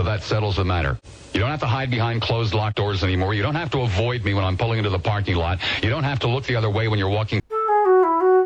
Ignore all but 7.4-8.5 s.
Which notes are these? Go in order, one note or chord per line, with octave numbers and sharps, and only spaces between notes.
A4
G#4
F#4
E4
F#4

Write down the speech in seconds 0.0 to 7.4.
that settles the matter. You don't have to hide behind closed locked doors anymore. You don't have to avoid me when I'm pulling into the parking lot. You don't have to look the other way when you're walking